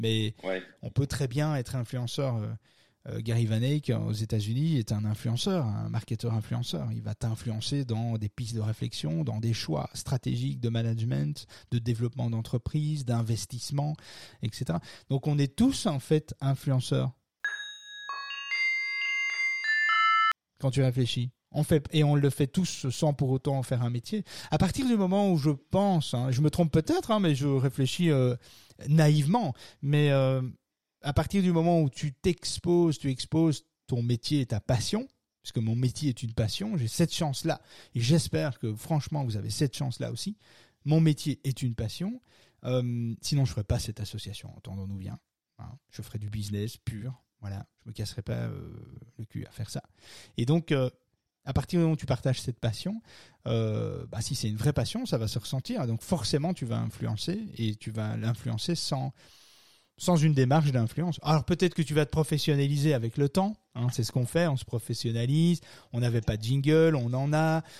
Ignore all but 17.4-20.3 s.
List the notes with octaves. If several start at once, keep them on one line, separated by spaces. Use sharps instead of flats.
G#6
C#6
F7
C7
F7
C7
A6
E6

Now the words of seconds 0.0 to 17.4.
Mais on peut très bien être influenceur. Euh, euh, Gary Vanek aux États-Unis est un influenceur, un marketeur influenceur. Il va t'influencer dans des pistes de réflexion, dans des choix stratégiques de management, de développement d'entreprise, d'investissement, etc. Donc on est tous en fait influenceurs